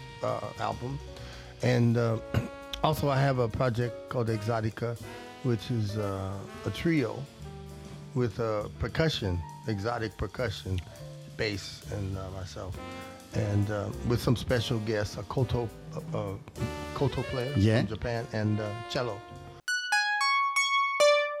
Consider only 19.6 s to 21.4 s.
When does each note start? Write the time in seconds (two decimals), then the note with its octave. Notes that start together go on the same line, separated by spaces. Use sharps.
19.68 F#6
19.92 G#5
20.21 C#6
20.56 C#6
21.00 D5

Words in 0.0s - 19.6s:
uh, album, and uh, also I have a project called Exotica, which is uh, a trio with uh, percussion, exotic percussion, bass, and uh, myself, and uh, with some special guests, a koto uh, uh, koto player Yeah. from Japan and uh, cello.